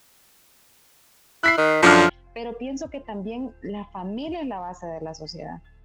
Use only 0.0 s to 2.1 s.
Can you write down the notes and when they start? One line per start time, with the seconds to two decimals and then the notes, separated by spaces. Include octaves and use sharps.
1.44 E4 F#6 B6 C7
1.58 D#3
1.83 F#2 D3 F3 D4 F6